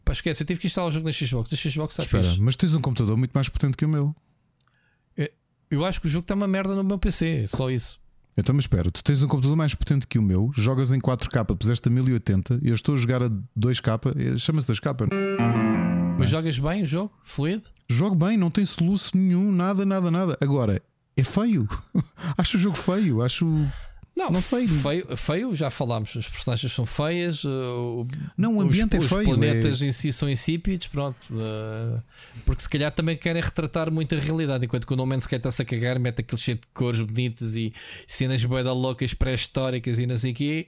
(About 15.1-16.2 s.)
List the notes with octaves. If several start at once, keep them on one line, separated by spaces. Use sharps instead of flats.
G3
A#2
A2
F2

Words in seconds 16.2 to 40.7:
Mas jogas bem o jogo? Fluido? Jogo bem, não tem soluço nenhum, nada, nada, nada. Agora, é feio. acho o jogo feio, acho. Não, Não sei. Feio, feio, já falámos. As personagens são feias. uh, o- Não, o ambiente os, é feio. Os planetas é- em si são insípidos. Pronto. uh, porque se calhar também querem retratar muito a realidade. Enquanto que o No Man's Sky está-se a cagar, mete aquele cheio de cores bonitas e cenas boeda loucas pré-históricas e não sei o quê.